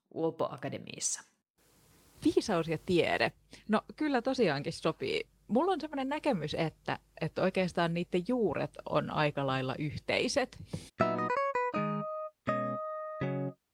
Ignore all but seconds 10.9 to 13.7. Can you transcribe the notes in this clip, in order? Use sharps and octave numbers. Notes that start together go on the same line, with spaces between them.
A#2 F#3 B3 D#4 E5
D#5
B4
C#5
B4
D#3 G#3 D#4 D#5
B2 G#3 C#4 D#5
C#3 F#3 C#4